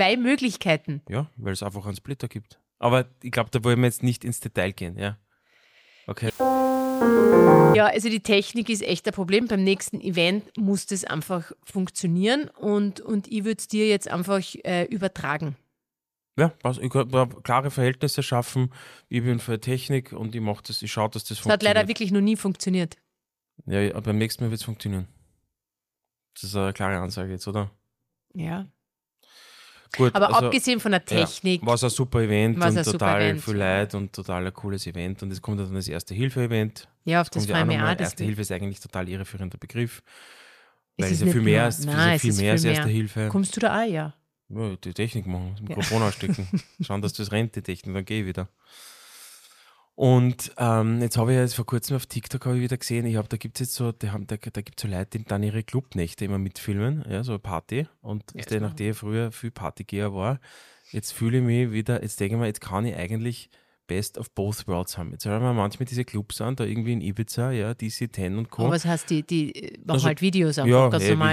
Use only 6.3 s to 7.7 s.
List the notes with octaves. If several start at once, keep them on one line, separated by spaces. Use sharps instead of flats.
C4
A#3
G#3
F3
D#3